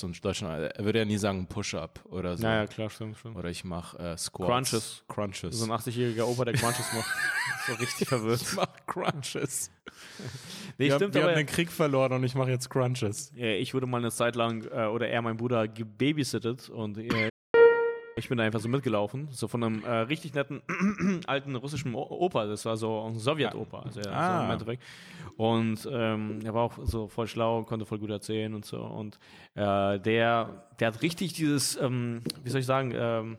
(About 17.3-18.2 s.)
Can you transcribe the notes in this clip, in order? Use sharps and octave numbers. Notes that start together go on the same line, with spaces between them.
A#4